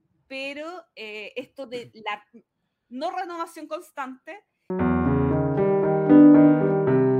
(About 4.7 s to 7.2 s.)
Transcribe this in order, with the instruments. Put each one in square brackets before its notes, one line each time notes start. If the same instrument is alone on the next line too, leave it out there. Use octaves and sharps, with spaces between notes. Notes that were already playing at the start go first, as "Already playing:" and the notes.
Already playing: [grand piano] F#3
E2
C#3
D#3
G3
D#3
[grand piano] B3 [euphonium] D4
[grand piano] D#3
G3
C3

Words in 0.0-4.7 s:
pero eh, esto de la no renovación constante